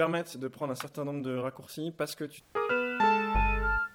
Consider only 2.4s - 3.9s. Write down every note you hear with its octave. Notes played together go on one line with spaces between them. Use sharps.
G#4 A#4 D6 D#6
B3 B4 F6 E7
G#3 A4 A5
G1 D#7
F6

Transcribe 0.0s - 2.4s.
permettre de prendre un certain nombre de raccourcis parce que tu